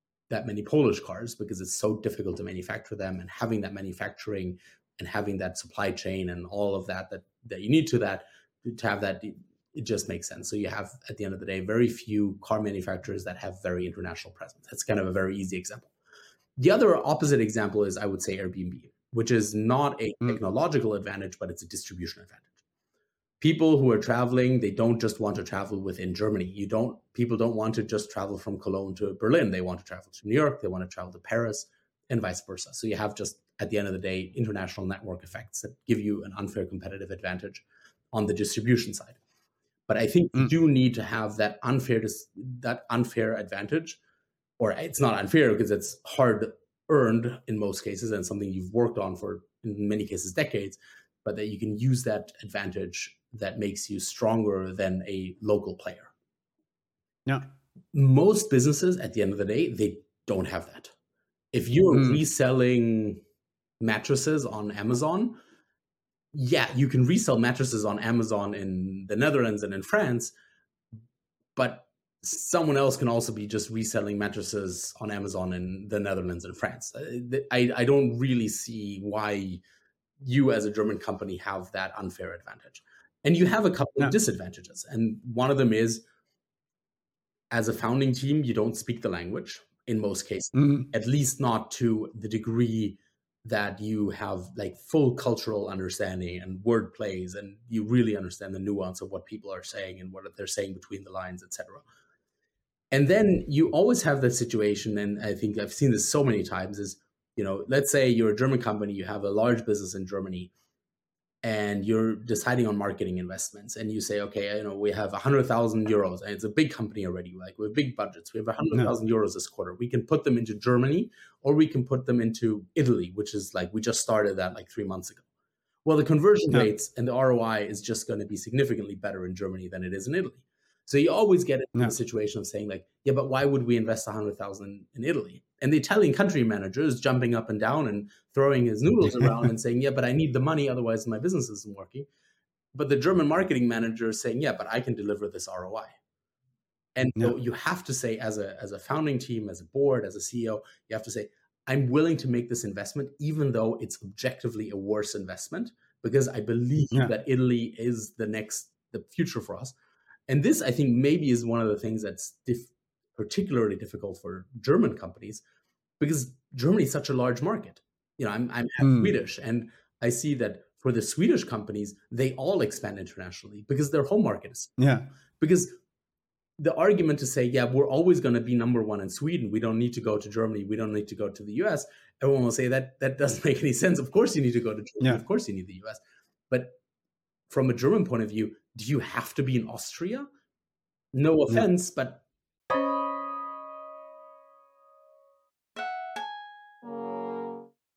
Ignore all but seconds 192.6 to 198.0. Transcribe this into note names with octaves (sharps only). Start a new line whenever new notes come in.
C#4 C5 C#5 D#5 B5
E5 F#5
G#5
C#3 F#3 A#3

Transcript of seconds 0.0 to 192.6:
that many Polish cars because it's so difficult to manufacture them and having that manufacturing and having that supply chain and all of that that, that you need to that to have that it just makes sense. So you have at the end of the day very few car manufacturers that have very international presence. That's kind of a very easy example. The other opposite example is I would say Airbnb, which is not a mm. technological advantage, but it's a distribution advantage. People who are traveling, they don't just want to travel within Germany. You don't people don't want to just travel from Cologne to Berlin. They want to travel to New York, they want to travel to Paris, and vice versa. So you have just at the end of the day international network effects that give you an unfair competitive advantage on the distribution side. But I think mm. you do need to have that unfair that unfair advantage, or it's not unfair because it's hard earned in most cases and something you've worked on for in many cases decades, but that you can use that advantage that makes you stronger than a local player. Yeah. Most businesses at the end of the day, they don't have that. If you're mm. reselling mattresses on Amazon, yeah, you can resell mattresses on Amazon in the Netherlands and in France, but someone else can also be just reselling mattresses on Amazon in the Netherlands and France. Uh, I, I don't really see why you as a German company have that unfair advantage. And you have a couple no. of disadvantages. And one of them is as a founding team, you don't speak the language in most cases, mm-hmm. at least not to the degree that you have like full cultural understanding and word plays and you really understand the nuance of what people are saying and what they're saying between the lines etc and then you always have that situation and i think i've seen this so many times is you know let's say you're a german company you have a large business in germany and you're deciding on marketing investments and you say okay you know we have 100000 euros and it's a big company already like we have big budgets we have 100000 no. euros this quarter we can put them into germany or we can put them into italy which is like we just started that like three months ago well the conversion no. rates and the roi is just going to be significantly better in germany than it is in italy so you always get in no. the situation of saying like yeah but why would we invest 100000 in italy and the Italian country manager is jumping up and down and throwing his noodles around and saying, "Yeah, but I need the money, otherwise my business isn't working." But the German marketing manager is saying, "Yeah, but I can deliver this ROI." And so you have to say, as a as a founding team, as a board, as a CEO, you have to say, "I'm willing to make this investment, even though it's objectively a worse investment, because I believe yeah. that Italy is the next the future for us." And this, I think, maybe is one of the things that's dif- particularly difficult for German companies because Germany is such a large market. You know, I'm, I'm mm. Swedish, and I see that for the Swedish companies, they all expand internationally because their home market is yeah. Because the argument to say, yeah, we're always going to be number one in Sweden. We don't need to go to Germany. We don't need to go to the US. Everyone will say that that doesn't make any sense. Of course, you need to go to Germany. Yeah. Of course, you need the US. But from a German point of view, do you have to be in Austria? No offense, yeah. but